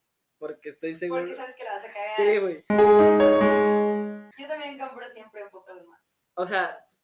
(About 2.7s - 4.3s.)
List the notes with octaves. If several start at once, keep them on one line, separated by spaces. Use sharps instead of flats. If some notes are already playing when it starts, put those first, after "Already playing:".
Already playing: G#3
G#4
D#4
C#5
G#3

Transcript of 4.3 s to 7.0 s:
Yo también compro siempre un poco de más. O sea,